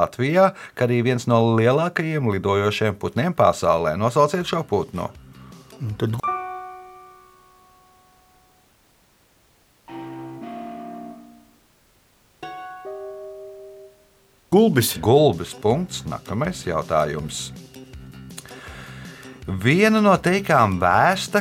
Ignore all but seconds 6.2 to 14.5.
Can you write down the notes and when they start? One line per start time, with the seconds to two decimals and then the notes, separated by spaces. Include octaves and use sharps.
6.23 F#4 D6
9.88 C3 E4 G5 A#5
10.41 A#3 D4 F#4 E5 F5
12.43 C#5 F#5
12.85 G4 D#5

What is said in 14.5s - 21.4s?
gulbis. Gulbis. Punkts. Nākamais jautājums. Viena no teikām vēsta,